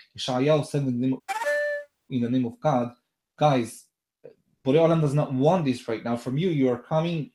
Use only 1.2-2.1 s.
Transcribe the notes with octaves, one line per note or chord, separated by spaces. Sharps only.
G5
A5
A#5
D5